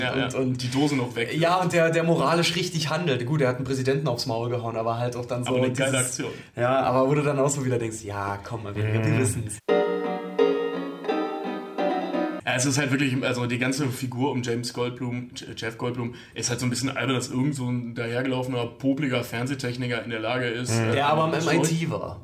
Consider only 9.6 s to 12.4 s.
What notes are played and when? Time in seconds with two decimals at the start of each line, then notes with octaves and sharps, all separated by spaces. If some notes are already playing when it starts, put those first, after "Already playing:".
9.69 F#3 A#3 D4 G#4 A#4
10.04 F#3 A#3 D4
10.39 F3 A#3 C#4 G#4 A#4
10.73 F3 A#3 C#4
11.04 G#4
11.08 G3 B3 D#4 G4 A4
11.44 G3 B3 D#4
11.78 F#3 B3 D4 F4 G4
11.90 E4 F#4
12.01 E4
12.13 F#3 B3 D4 D#4 F4